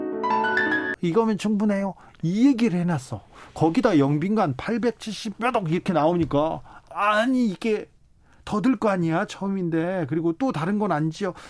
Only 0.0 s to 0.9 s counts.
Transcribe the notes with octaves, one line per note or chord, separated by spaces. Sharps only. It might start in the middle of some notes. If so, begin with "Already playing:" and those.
Already playing: A3 D#4 F#4
A3
B5
A3 A5
F#4 F#6
A6
D#4
G#6